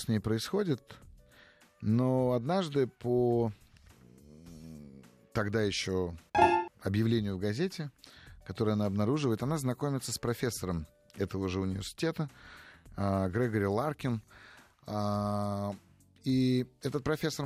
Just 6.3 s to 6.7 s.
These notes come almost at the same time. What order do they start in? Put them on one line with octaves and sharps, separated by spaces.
G#5 F4 A5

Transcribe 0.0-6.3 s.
с ней происходит, но однажды по тогда еще